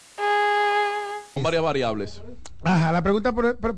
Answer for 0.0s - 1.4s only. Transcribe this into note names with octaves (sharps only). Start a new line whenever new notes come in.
G#4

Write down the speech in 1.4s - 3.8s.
Son varias variables. Ajá, la pregunta por,